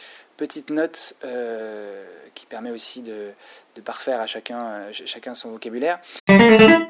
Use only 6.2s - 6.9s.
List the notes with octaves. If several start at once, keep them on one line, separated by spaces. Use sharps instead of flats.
G3
A#3
A3
A3
E4